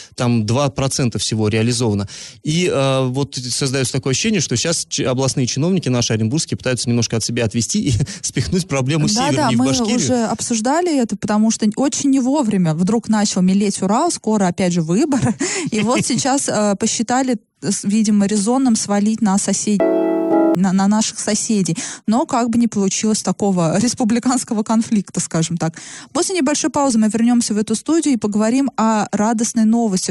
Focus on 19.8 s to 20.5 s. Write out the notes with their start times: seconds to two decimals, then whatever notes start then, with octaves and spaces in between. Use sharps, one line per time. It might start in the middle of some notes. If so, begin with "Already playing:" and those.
Already playing: F#3 A3 C#4 E4 E5
20.31 G#3 C#4 E4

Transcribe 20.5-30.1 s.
на, на наших соседей. Но как бы не получилось такого республиканского конфликта, скажем так. После небольшой паузы мы вернемся в эту студию и поговорим о радостной новости.